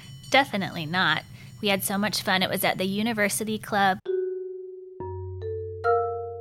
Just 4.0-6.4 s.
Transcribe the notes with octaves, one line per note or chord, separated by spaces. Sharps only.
F#4 G4
F#2
A4
A#4 F5 E6 F6